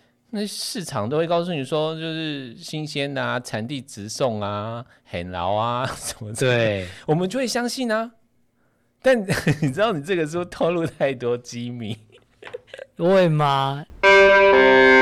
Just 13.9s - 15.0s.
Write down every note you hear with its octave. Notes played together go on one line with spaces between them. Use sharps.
G3
G3
C3